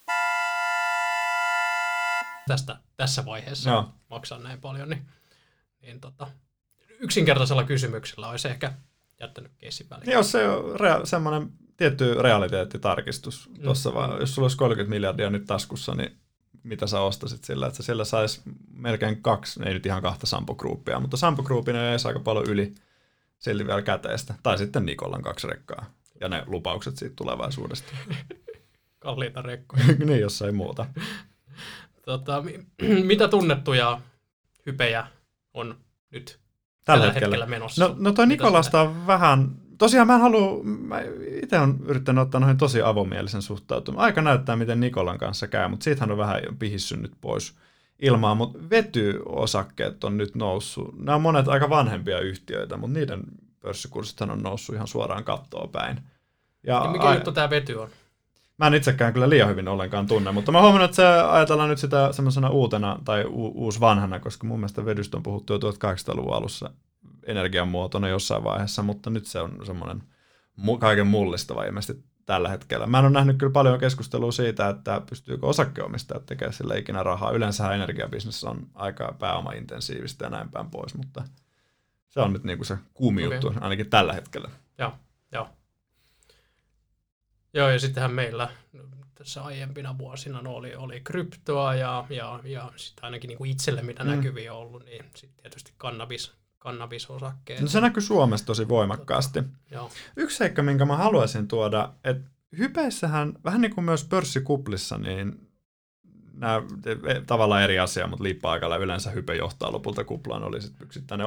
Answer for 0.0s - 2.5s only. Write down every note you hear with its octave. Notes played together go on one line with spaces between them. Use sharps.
F5 A5 B5